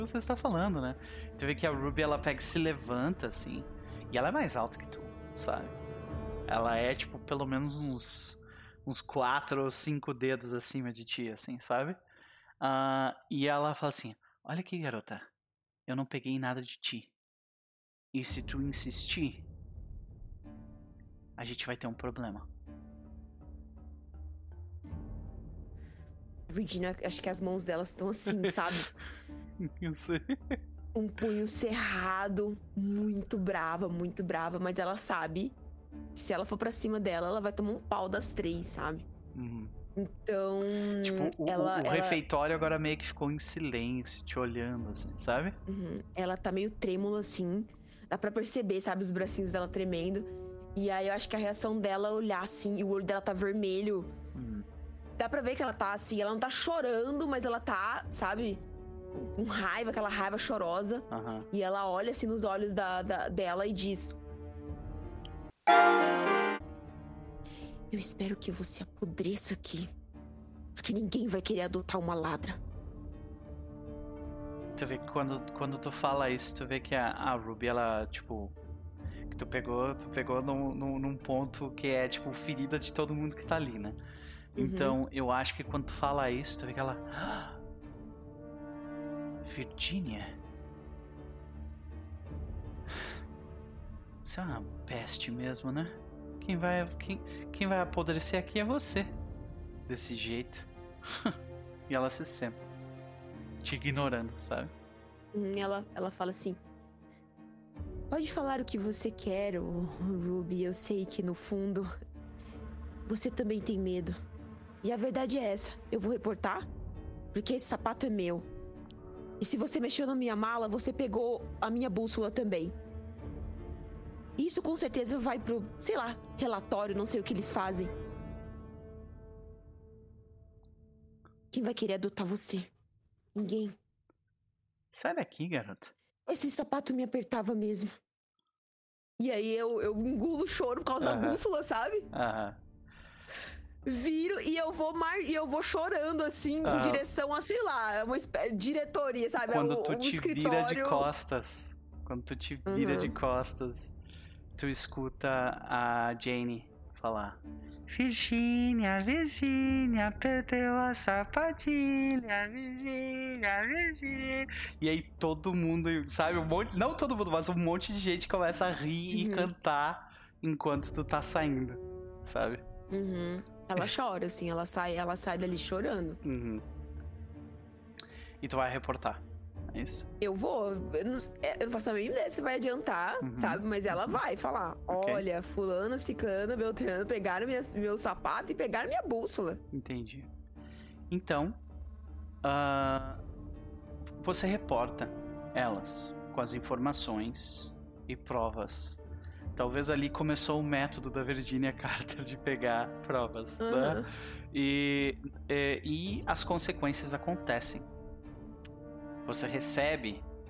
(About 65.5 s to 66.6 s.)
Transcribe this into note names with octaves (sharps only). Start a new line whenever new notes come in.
G3 D4 F4 A#4 F5 G#5
F3 C4 D#4
G#3 D4 G4 A#4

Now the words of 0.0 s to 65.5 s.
você está falando, né? Tu vê que a Ruby, ela pega e se levanta, assim, e ela é mais alta que tu, sabe? Ela é, tipo, pelo menos uns, uns quatro ou cinco dedos acima de ti, assim, sabe? Uh, e ela fala assim, olha aqui, garota, eu não peguei nada de ti. E se tu insistir, a gente vai ter um problema. Virginia, acho que as mãos delas estão assim, sabe? Eu sei. Um punho cerrado, muito brava, muito brava, mas ela sabe se ela for para cima dela, ela vai tomar um pau das três, sabe? Uhum. Então. Tipo, o, ela, o ela... refeitório agora meio que ficou em silêncio, te olhando, assim, sabe? Uhum. Ela tá meio trêmula, assim. Dá pra perceber, sabe, os bracinhos dela tremendo. E aí eu acho que a reação dela é olhar assim, e o olho dela tá vermelho. Uhum. Dá pra ver que ela tá assim, ela não tá chorando, mas ela tá, sabe? Com raiva, aquela raiva chorosa. Uhum. E ela olha assim nos olhos da, da, dela e diz: